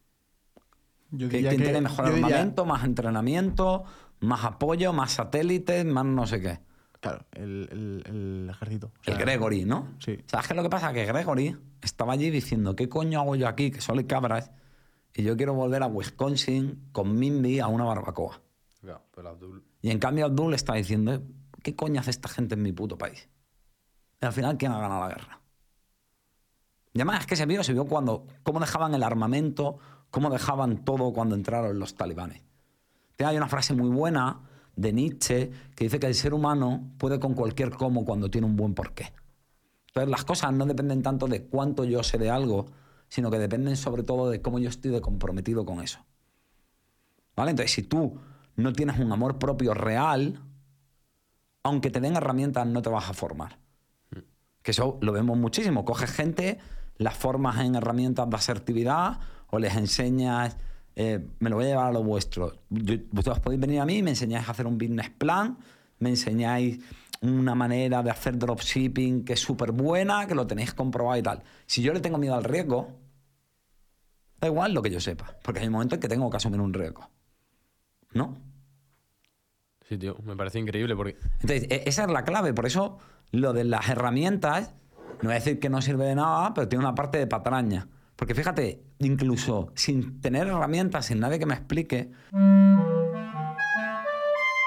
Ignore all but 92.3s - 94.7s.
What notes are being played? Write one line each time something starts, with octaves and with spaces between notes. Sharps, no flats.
G3
E3
A3
D#3
G#5
A3
D5
C6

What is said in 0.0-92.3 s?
Yo ¿Qui- diría ¿Quién que- tiene mejor yo diría- armamento, más entrenamiento, más apoyo, más satélites, más no sé qué? Claro, el, el- el ejército. O El Gregory, ¿no? Sí. ¿Sabes qué es lo que pasa? Que Gregory estaba allí diciendo, ¿qué coño hago yo aquí? Que solo hay cabras. Y yo quiero volver a Wisconsin con Mindy a una barbacoa. Ya, pero Abdul... Y en cambio Abdul está diciendo, ¿qué coño hace esta gente en mi puto país? Al final, ¿quién ha ganado la guerra? Y además es que se vio, se vio cuando, cómo dejaban el armamento, cómo dejaban todo cuando entraron los talibanes. Hay una frase muy buena de Nietzsche que dice que el ser humano puede con cualquier cómo cuando tiene un buen porqué. Entonces las cosas no dependen tanto de cuánto yo sé de algo, sino que dependen sobre todo de cómo yo estoy comprometido con eso. ¿Vale? Entonces si tú no tienes un amor propio real, aunque te den herramientas no te vas a formar. Que eso lo vemos muchísimo. Coges gente, las formas en herramientas de asertividad o les enseñas, eh, me lo voy a llevar a lo vuestro. Yo- vosotros podéis venir a mí me enseñáis a hacer un business plan, me enseñáis una manera de hacer dropshipping que es súper buena, que lo tenéis comprobado y tal. Si yo le tengo miedo al riesgo, da igual lo que yo sepa, porque hay un momento en que tengo que asumir un riesgo. ¿No? Sí, tío, me parece increíble porque... Entonces, e- esa es la clave. Por eso, lo de las herramientas, no voy a decir que no sirve de nada, pero tiene una parte de patraña. Porque fíjate, incluso sin tener herramientas, sin nadie que me explique,